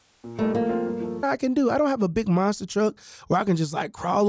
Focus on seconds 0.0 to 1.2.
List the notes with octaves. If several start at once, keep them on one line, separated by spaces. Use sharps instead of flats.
A#2
G3 A3 A#3 D#4
F3 A#3
C4 F4
G2
F3 A3